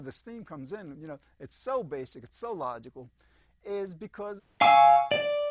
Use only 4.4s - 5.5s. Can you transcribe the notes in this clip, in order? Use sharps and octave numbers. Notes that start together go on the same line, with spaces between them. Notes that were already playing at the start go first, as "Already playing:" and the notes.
F5 G#5 C#6 E6
D5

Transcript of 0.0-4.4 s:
this theme comes in, you know, it's so basic, it's so logical, is because